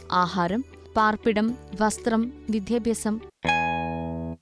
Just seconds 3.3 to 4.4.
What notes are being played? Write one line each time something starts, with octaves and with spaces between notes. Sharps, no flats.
E2 G#5